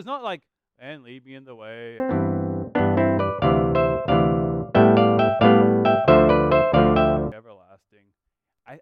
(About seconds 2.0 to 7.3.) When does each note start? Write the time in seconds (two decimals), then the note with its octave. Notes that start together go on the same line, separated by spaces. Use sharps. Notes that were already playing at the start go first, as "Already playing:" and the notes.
Already playing: C4
2.09 G2 E3 B3
2.75 G2 E3 B3 D4
2.97 C4 E4
3.19 B4 D5
3.42 D2 C3 E3 D5 F5
3.75 C5 E5
4.08 D2 C3 E3 D5 F5
4.75 A2 G3 B3 E5 G5
4.97 D5 F5
5.19 E5 G5
5.41 A2 G3 B3 D5 F5
5.85 E5 G5
6.08 D2 D3 F3 C5 E5
6.29 B4 D5
6.51 C5 E5
6.73 D2 D3 F3 D5 F5
6.96 E5 G5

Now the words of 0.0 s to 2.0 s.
not like, and lead me in the way